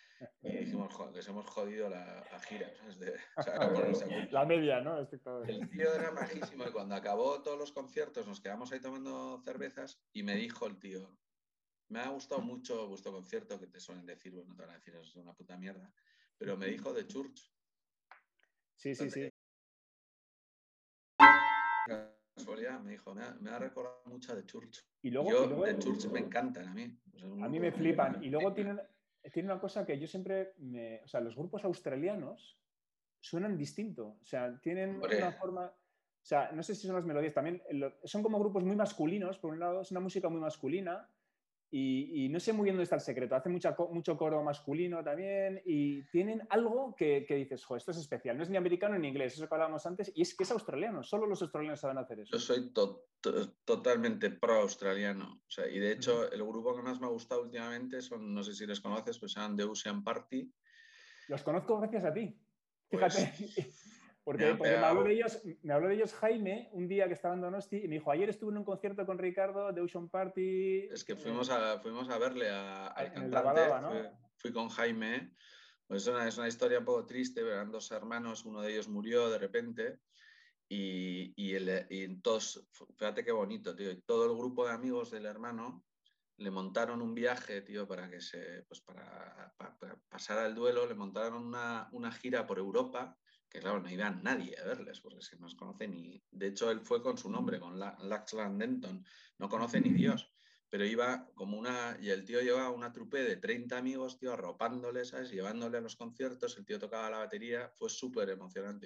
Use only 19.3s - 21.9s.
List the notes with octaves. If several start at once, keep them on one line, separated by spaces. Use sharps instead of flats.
A5 A#5 C6 E6 G6 B6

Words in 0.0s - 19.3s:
Y dijimos, joder, les hemos jodido la, gira. la media, ¿no? El tío era majísimo y cuando acabó todos los conciertos nos quedamos ahí tomando cervezas y me dijo el tío, me ha gustado mucho vuestro concierto, que te suelen decir, bueno, te van a decir, es una puta mierda, pero me dijo de Church. Sí, sí, sí.